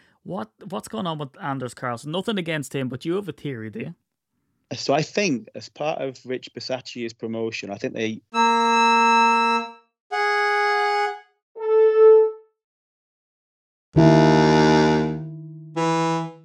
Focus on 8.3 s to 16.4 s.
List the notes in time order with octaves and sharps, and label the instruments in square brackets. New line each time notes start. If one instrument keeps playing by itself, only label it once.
[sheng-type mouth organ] A#3 E6
G#4 F#5
[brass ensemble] A4
[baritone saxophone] D#2 [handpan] D#3 E4
[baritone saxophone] E3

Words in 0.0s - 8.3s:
what what's going on with Anders Carlson? Nothing against him, but you have a theory, do you? So I think as part of Rich Bisaccia's promotion, I think they